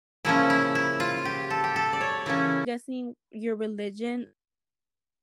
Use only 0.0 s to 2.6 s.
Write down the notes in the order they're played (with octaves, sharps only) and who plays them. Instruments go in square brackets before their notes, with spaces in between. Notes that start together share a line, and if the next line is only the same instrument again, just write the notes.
[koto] C#3 F3 A#3 C#4 E4
E4
E4
F4
G4
A4
G4
A4
D5
C#5
C#3 E3 A#3 C#4 E4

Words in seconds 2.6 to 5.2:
guessing your religion